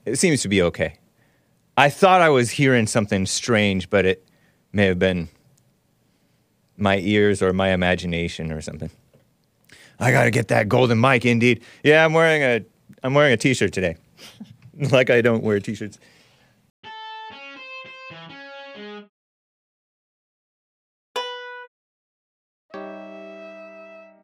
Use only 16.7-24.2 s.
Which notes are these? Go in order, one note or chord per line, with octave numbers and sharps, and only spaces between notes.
A4
C#4
C5
C5
E3
C#4
G#3
B4
G3 D#4 G4 C#5 D#5 E5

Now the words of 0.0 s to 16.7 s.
It seems to be okay. I thought I was hearing something strange, but it may have been my ears or my imagination or something. I got to get that golden mic indeed. Yeah, I'm wearing a I'm wearing a t-shirt today. like I don't wear t-shirts